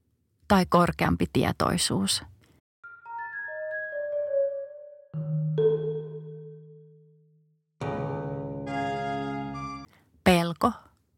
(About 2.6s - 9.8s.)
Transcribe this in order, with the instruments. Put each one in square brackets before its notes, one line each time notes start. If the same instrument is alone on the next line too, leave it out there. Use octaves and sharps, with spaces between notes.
[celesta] F6
A#5
A6
G#6
D#5
G#6
D5
D5
C#5
[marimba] D#3
A4
[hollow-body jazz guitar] C#2 [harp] A2 D#3
[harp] C#4 A#5 [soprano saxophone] G#4 [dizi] F5
[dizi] D6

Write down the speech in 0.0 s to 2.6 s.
tai korkeampi tietoisuus.